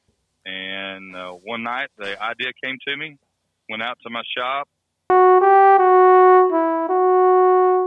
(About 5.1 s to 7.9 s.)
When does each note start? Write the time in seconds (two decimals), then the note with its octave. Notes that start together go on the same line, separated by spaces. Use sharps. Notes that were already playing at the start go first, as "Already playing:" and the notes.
Already playing: F#4
5.41 G4
5.79 F#4
6.52 E4
6.89 F#4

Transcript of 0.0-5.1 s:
And uh, one night, the idea came to me, went out to my shop,